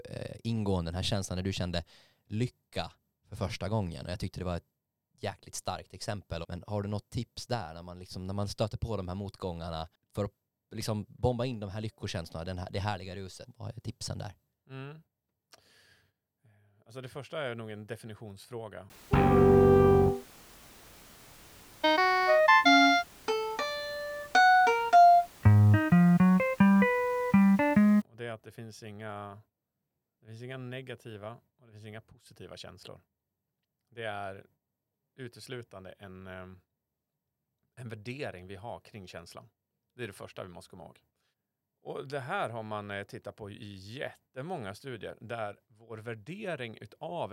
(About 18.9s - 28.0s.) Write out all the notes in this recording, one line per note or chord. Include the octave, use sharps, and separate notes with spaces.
F#1 D2 B3 G4
D#4
F#4
D#5
A5 C6
C#4 F5
A4
D5
F#5
A#4
F5
G#2
D#4
F3
F#3
C5
G3
B4
G3
D4
G#3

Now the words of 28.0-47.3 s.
och det är att det finns inga, det finns inga negativa och det finns inga positiva känslor. Det är uteslutande en, eh, en värdering vi har kring känslan. Det är det första vi måste komma ihåg. Och det här har man eh, tittat på i jättemånga studier där vår värdering av